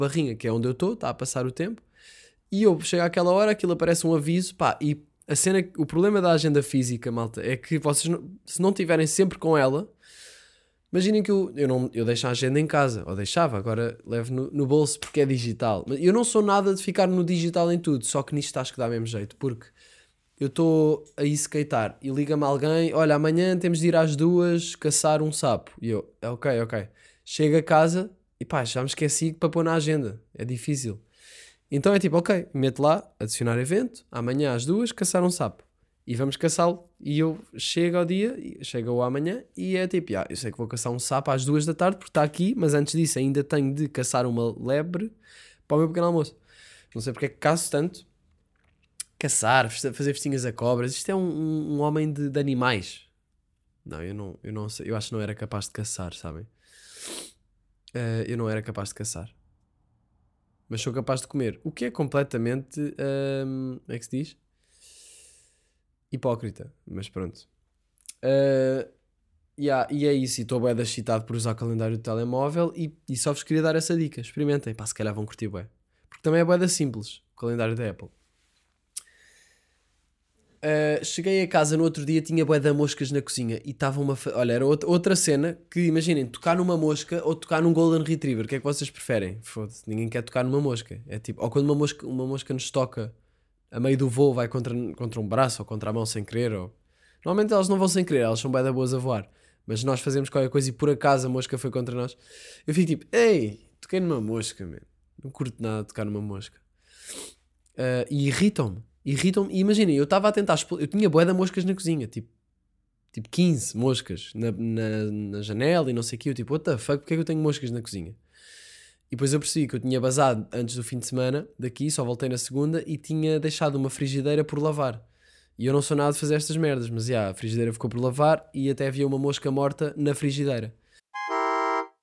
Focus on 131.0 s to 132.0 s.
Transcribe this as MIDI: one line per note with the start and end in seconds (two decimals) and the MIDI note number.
131.15 131.28 80
131.15 131.28 84
131.29 131.79 64
131.29 131.79 67
131.29 131.79 70
131.29 131.79 84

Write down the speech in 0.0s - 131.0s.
barrinha que é onde eu estou, está a passar o tempo, e eu chego àquela hora, aquilo aparece um aviso, pá, e a cena, o problema da agenda física, malta, é que vocês, não, se não tiverem sempre com ela, imaginem que eu, eu, não, eu deixo a agenda em casa, ou deixava, agora levo no, no bolso porque é digital. Mas eu não sou nada de ficar no digital em tudo, só que nisto acho que dá mesmo jeito, porque eu estou a skatear e liga-me alguém, olha, amanhã temos de ir às duas caçar um sapo. E eu, é ok, ok. Chego a casa e pá, já me esqueci para pôr na agenda. É difícil. Então é tipo, ok, meto lá, adicionar evento, amanhã às duas, caçar um sapo. E vamos caçá-lo. E eu chego ao dia, chego ao amanhã, e é tipo, ah, eu sei que vou caçar um sapo às duas da tarde porque está aqui, mas antes disso ainda tenho de caçar uma lebre para o meu pequeno almoço. Não sei porque é que caço tanto, caçar, fazer festinhas a cobras. Isto é um, um, um homem de, de, animais. Não, eu não, eu não sei. Eu acho que não era capaz de caçar, sabem? Uh, eu não era capaz de caçar. Mas sou capaz de comer. O que é completamente. Um, é que se diz? Hipócrita. Mas pronto. Uh, yeah, e é isso. E estou bem excitado por usar o calendário do telemóvel. E, e só vos queria dar essa dica. Experimentem. Pá, se calhar vão curtir bem. Porque também é bem simples. O calendário da Apple. Uh, cheguei a casa no outro dia, tinha de moscas na cozinha e estava uma. Olha, era outra, outra cena que, imaginem, tocar numa mosca ou tocar num Golden Retriever. O que é que vocês preferem? Foda-se, ninguém quer tocar numa mosca. É tipo, ou quando uma mosca, uma mosca nos toca a meio do voo, vai contra, contra um braço ou contra a mão sem querer. Ou... Normalmente elas não vão sem querer, elas são bué da boas a voar. Mas nós fazemos qualquer coisa e por acaso a mosca foi contra nós. Eu fico tipo, ei, toquei numa mosca, man. Não curto nada tocar numa mosca. Uh, e irritam-me irritam-me. Imaginem, eu estava a tentar. Eu tinha boé de moscas na cozinha, tipo, tipo 15 moscas na, na, na, janela e não sei o que. Eu tipo, what the fuck, porque é que eu tenho moscas na cozinha? E depois eu percebi que eu tinha basado antes do fim de semana daqui, só voltei na segunda e tinha deixado uma frigideira por lavar. E eu não sou nada de fazer estas merdas, mas já, a frigideira ficou por lavar e até havia uma mosca morta na frigideira.